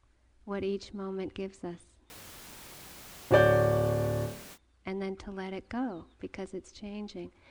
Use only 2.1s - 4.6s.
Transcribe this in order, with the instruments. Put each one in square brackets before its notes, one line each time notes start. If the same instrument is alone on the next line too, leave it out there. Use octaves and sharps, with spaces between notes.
[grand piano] D1 F#4 C#5 D5 G6